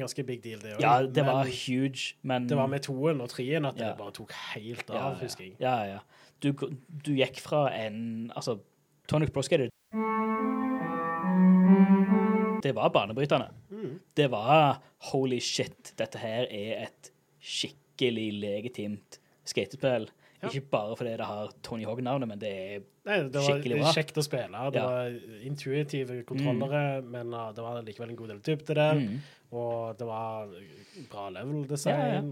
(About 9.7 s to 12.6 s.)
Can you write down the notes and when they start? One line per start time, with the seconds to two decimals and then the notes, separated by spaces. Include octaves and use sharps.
9.94 A3
10.36 C4
10.78 E3
11.21 F#3
11.63 G3
12.07 A3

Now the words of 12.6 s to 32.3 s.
det var banebrytende. Mm. Det var holy shit, dette her er et skikkelig legitimt skatespill. Ja. Ikke bare fordi det har Tony Hawk-navnet, men det er Nei, det var Skikkelig bra. kjekt å spille. Det Ja. var intuitive kontrollere, men uh, det var likevel en god del dybde der. Mm. Og det var bra level design,